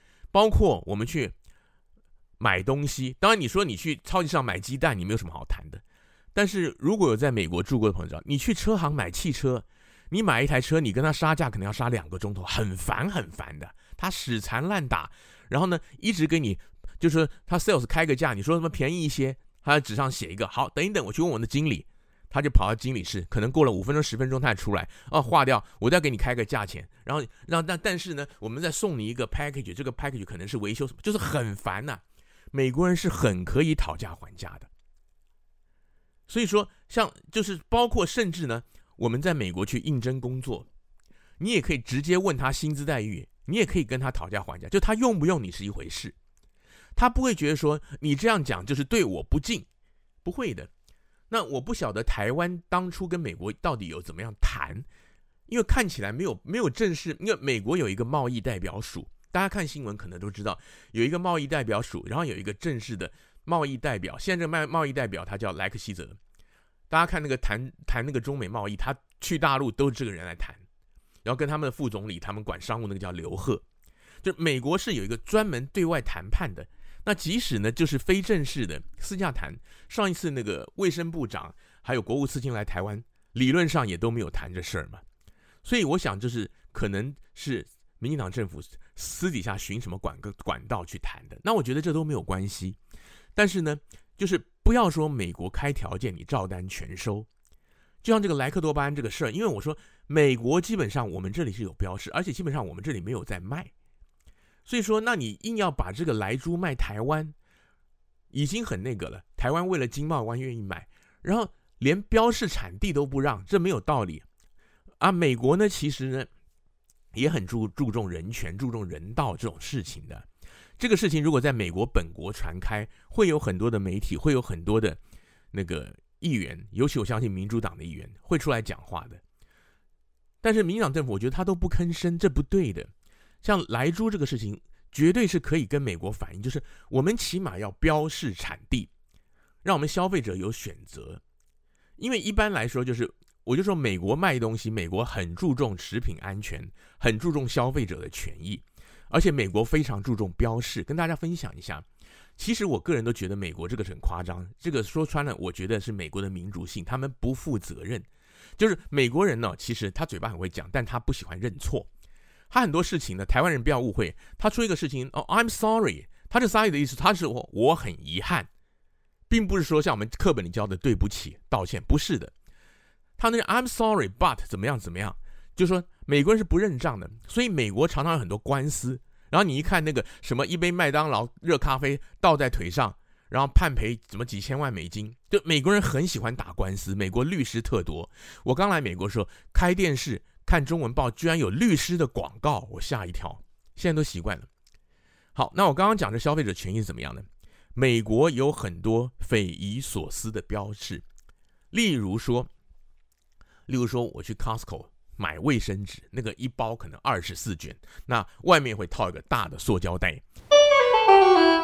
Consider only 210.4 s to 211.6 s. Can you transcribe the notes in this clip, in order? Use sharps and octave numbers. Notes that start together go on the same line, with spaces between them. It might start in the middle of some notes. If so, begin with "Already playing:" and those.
D5
C#5
B4
A4
G4
F#4
E4